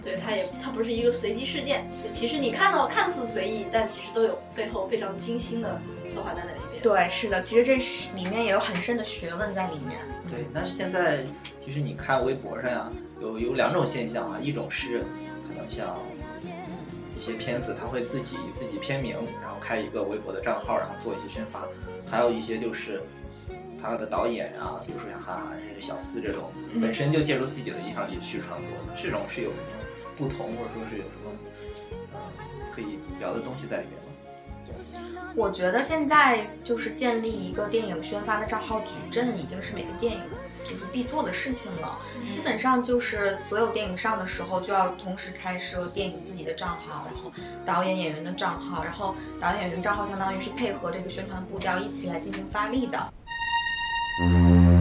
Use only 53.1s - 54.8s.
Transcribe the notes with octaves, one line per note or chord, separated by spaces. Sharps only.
A#5
F2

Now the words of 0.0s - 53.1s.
对，它也它不是一个随机事件，是其实你看到看似随意，但其实都有背后非常精心的策划在那里面。对，是的，其实这是里面也有很深的学问在里面。对，但是现在其实你看微博上呀，有有两种现象啊，一种是像一些片子，他会自己自己片名，然后开一个微博的账号，然后做一些宣发；还有一些就是他的导演啊，比如说像韩寒、这个小四这种，本身就借助自己的影响力去传播，这种是有什么不同，或者说是有什么呃可以聊的东西在里面吗？我觉得现在就是建立一个电影宣发的账号矩阵，已经是每个电影就是必做的事情了。基本上就是所有电影上的时候，就要同时开设电影自己的账号，然后导演、演员的账号，然后导演、演员的账号相当于是配合这个宣传步调一起来进行发力的。